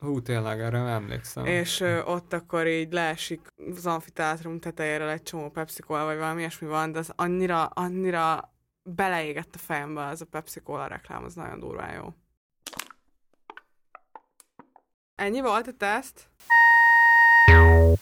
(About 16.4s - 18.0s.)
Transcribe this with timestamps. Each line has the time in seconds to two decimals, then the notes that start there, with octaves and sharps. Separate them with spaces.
16.51 A#5
17.48 E2